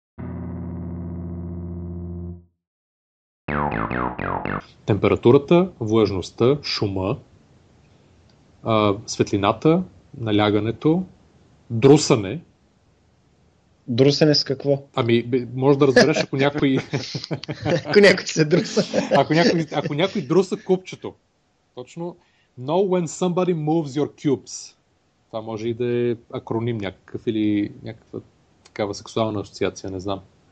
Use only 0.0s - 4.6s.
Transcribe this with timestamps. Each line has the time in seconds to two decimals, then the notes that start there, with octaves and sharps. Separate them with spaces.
0.19 F2 B2
3.48 D2
3.71 A1
3.90 B1
4.19 F#1
4.45 G1